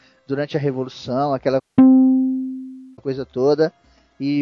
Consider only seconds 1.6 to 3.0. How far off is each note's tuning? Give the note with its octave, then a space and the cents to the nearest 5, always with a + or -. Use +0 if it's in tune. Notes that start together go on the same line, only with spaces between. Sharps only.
C4 -5